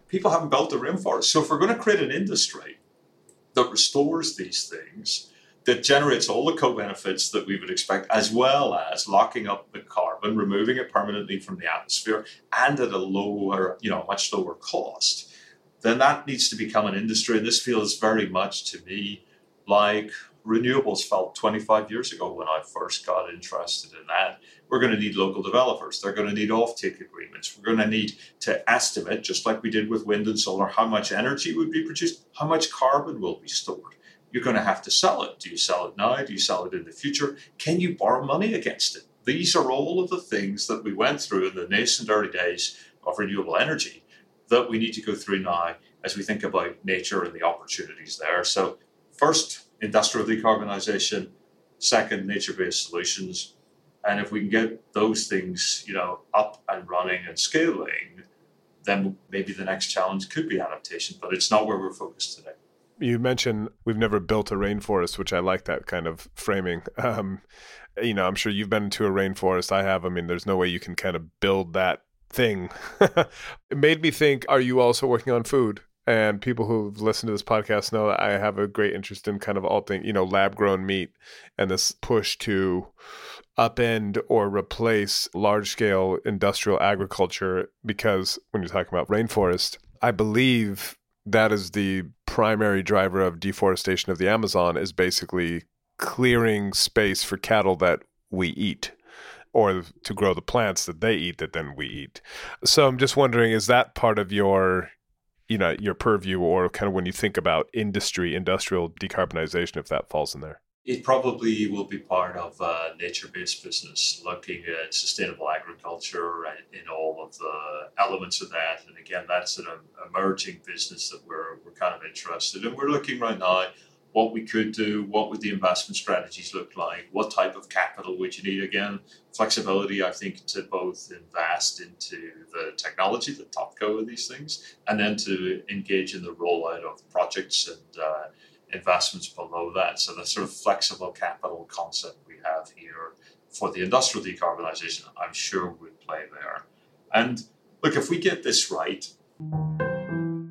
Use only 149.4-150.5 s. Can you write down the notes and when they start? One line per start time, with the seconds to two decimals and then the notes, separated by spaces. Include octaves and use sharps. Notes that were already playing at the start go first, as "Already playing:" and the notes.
Already playing: D#3
149.52 D#2
149.80 B1 C5
150.09 E3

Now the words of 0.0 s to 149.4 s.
people haven't built a rainforest. So if we're going to create an industry that restores these things, that generates all the co-benefits that we would expect, as well as locking up the carbon, removing it permanently from the atmosphere, and at a lower, you know, much lower cost, then that needs to become an industry. And this feels very much to me like renewables felt 25 years ago when I first got interested in that. We're going to need local developers. They're going to need offtake agreements. We're going to need to estimate, just like we did with wind and solar, how much energy would be produced, how much carbon will be stored you're going to have to sell it. Do you sell it now? Do you sell it in the future? Can you borrow money against it? These are all of the things that we went through in the nascent early days of renewable energy that we need to go through now as we think about nature and the opportunities there. So, first, industrial decarbonisation. Second, nature-based solutions. And if we can get those things, you know, up and running and scaling, then maybe the next challenge could be adaptation. But it's not where we're focused today you mentioned we've never built a rainforest, which I like that kind of framing. Um, you know, I'm sure you've been to a rainforest. I have. I mean, there's no way you can kind of build that thing. it made me think: Are you also working on food? And people who've listened to this podcast know that I have a great interest in kind of all things, you know, lab grown meat and this push to upend or replace large scale industrial agriculture. Because when you're talking about rainforest, I believe that is the primary driver of deforestation of the Amazon is basically clearing space for cattle that we eat or to grow the plants that they eat that then we eat. So I'm just wondering is that part of your you know your purview or kind of when you think about industry industrial decarbonization if that falls in there? It probably will be part of a nature-based business, looking at sustainable agriculture and in all of the elements of that. And again, that's an emerging business that we're we're kind of interested in. We're looking right now what we could do, what would the investment strategies look like, what type of capital would you need? Again, flexibility, I think, to both invest into the technology, the top go of these things, and then to engage in the rollout of projects and uh, investments below that. So the sort of flexible capital concept we have here for the industrial decarbonisation, I'm sure would play there. And look, if we get this right,